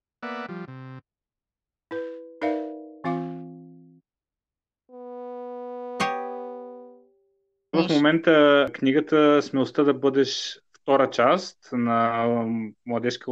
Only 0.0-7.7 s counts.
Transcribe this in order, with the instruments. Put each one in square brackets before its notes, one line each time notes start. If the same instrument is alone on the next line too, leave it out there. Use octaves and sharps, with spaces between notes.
[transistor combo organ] A#3 B3 D5 E5 F#5
F3 G3
C3
[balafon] E4 B4
D#4 A#4 B4 D5 E5 F5
E3 C4 F4 F5 D6
[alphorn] B3
[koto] G4 C#5 D#5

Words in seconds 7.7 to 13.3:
в момента книгата Смелостта да бъдеш втора част на Младежка